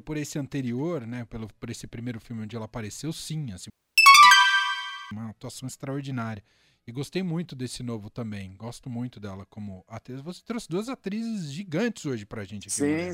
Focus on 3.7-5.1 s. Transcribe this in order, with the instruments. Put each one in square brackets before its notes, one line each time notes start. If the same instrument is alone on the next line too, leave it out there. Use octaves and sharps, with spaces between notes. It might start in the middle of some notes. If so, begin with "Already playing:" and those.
[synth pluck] E7
C#6
D6
B5
G6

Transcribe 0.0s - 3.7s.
por esse anterior, né, pelo, por esse primeiro filme onde ela apareceu, sim, assim,